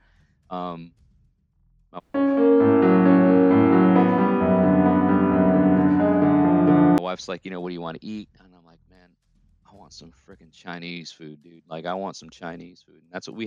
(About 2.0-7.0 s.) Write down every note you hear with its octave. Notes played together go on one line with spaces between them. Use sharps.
C#4
A#3
A2
F#3
C#4
A#3
A2
F#3
B3
G3
F#2
D3
B3
G3
F#2
D3
D3
G#3
D3
F3
D3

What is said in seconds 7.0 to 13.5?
wife's like, you know, what do you want to eat? And I'm like, man, I want some freaking Chinese food, dude. Like I want some Chinese food. And that's what we